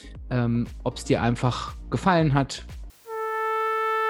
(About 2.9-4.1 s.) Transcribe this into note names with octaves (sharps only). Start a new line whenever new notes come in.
A4